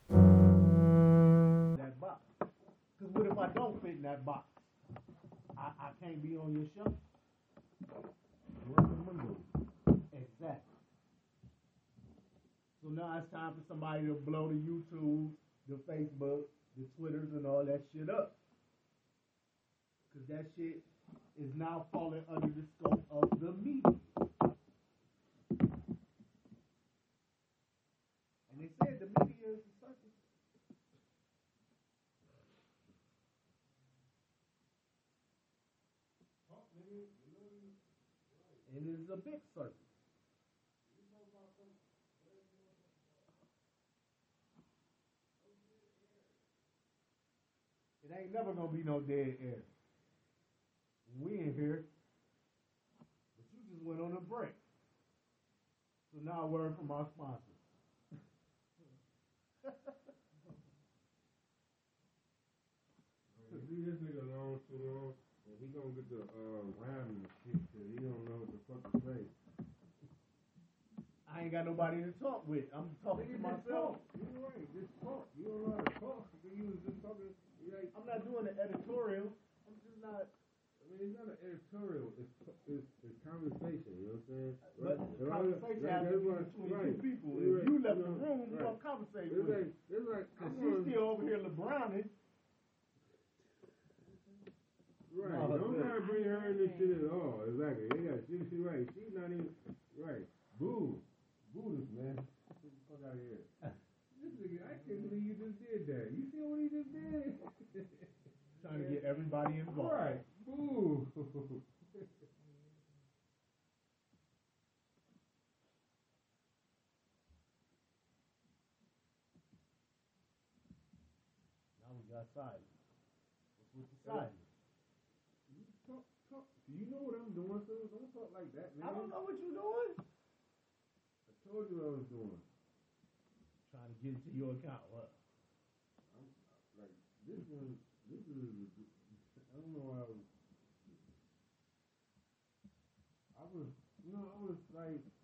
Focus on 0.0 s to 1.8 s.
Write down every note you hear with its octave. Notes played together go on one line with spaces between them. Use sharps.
F#2 E3
E3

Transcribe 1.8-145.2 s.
that box. Because what if I don't fit in that box? I, I can't be on your show. Exactly. So now it's time for somebody to blow the YouTube, the Facebook, the Twitters, and all that shit up. Because that shit is now falling under the scope of the media. And they said the media is a circus. And it's a big circus. It ain't never gonna be no dead air. We in here, but you just went on a break. So now a word from our sponsors. Alone too long, he gonna get the uh, rhyming and shit, he don't know what the fuck to say. I ain't got nobody to talk with. I'm talking to myself. You're right, just talk. You don't know how to talk. You was just talking, like, I'm not doing an editorial. I'm just not. I mean, it's not an editorial. It's it's, it's conversation. You know what I'm saying? But the conversation has to be between two people. If you left the room, you don't conversate It's with like it's like Cause she's still over here LeBroning. Right. No, Don't but- try to bring her in this shit at all. Exactly. Yeah, she she right. She's not even right. Boo. Boo this man. Get the fuck out of here. This nigga, I can't believe you just did that. You see what he just did? Trying to get everybody involved. Right. Boo. Now we got silence. What's with the silence? Talk, talk. You know what I'm doing, so don't talk like that, man. I don't know what you're doing. I told you what I was doing. Trying to get into your account. What? I'm, like this one, this is. I don't know. Why I was. I was, you know, I was like,